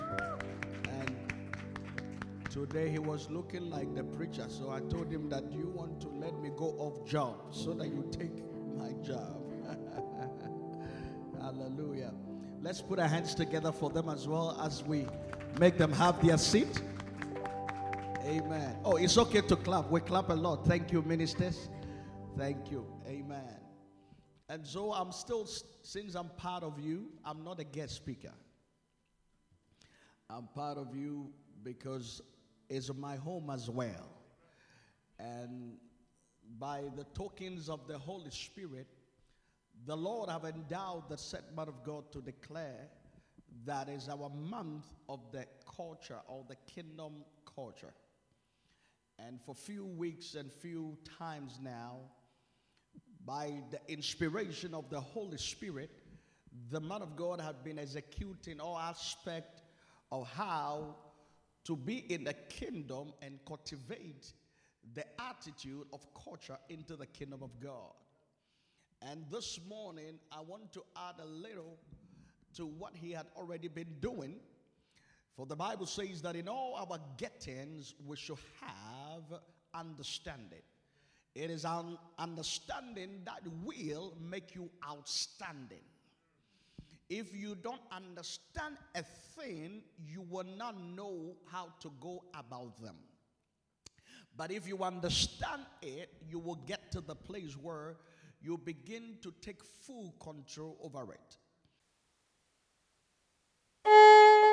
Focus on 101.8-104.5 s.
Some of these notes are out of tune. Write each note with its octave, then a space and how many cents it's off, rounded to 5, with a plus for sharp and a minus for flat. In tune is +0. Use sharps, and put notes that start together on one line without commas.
G#4 +45